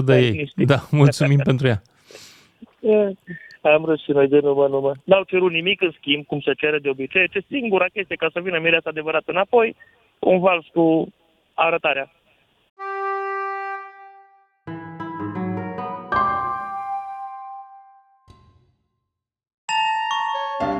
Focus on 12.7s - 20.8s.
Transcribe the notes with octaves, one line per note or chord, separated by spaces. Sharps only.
G4
E3
E4
G#2
F#3
A#4
B3
G5 C6 D6 G6
A5 A#5 A6 F7
C#6
C#5
C2 C4 D4 F5